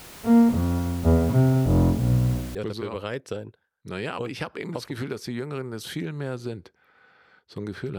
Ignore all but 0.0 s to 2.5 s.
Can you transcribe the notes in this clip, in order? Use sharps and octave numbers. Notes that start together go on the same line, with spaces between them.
A#3
F2
E2
C3
F1
B1